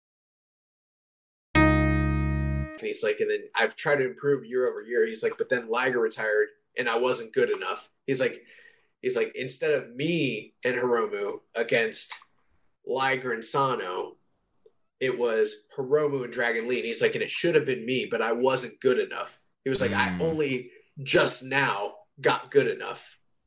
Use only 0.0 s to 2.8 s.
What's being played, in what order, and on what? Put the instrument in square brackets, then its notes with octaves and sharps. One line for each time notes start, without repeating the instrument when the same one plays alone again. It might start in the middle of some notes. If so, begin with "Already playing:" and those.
[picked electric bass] C#2 [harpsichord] D#4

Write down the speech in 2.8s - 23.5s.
And he's like, and then I've tried to improve year over year. He's like, but then Liger retired and I wasn't good enough. He's like, he's like, instead of me and Hiromu against Liger and Sano, it was Hiromu and Dragon Lee. And he's like, and it should have been me, but I wasn't good enough. He was like, I Mm. only just now got good enough.